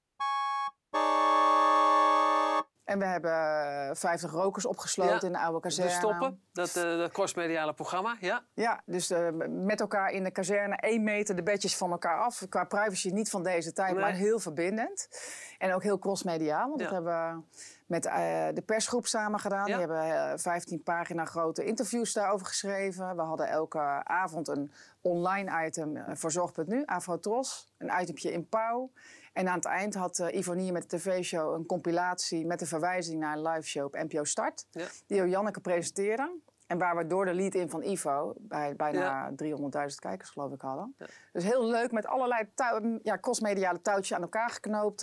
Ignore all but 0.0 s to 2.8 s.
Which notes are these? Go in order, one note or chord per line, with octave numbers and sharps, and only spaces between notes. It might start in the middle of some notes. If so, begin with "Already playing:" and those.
G#5 C#6
D#4 G#4 C#5 D5 A5 C#6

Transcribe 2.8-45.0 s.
En we hebben eh, 50 rokers opgesloten Ja. in de oude Dus kazerne. stoppen, dat, eh dat crossmediale programma. Ja. Ja, dus eh, met elkaar in de kazerne, één meter de bedjes van elkaar af. Qua privacy niet van deze tijd, Nee. maar heel verbindend. En ook heel crossmediaal, want Ja. dat hebben we met eh, de persgroep samen gedaan. Ja. Die hebben eh, 15 pagina grote interviews daarover geschreven. We hadden elke avond een online item eh, voor Zorg.nu, Afrotros. Een itempje in Pauw. En aan het eind had uh, Ivonie met de tv-show een compilatie... met een verwijzing naar een live show op NPO Start. Ja. Die Janneke presenteerde. En waar we door de lead-in van Ivo bij, bijna 300.000 kijkers, geloof ik, hadden. Ja. Dus heel leuk, met allerlei touw, ja, crossmediale touwtjes aan elkaar geknoopt.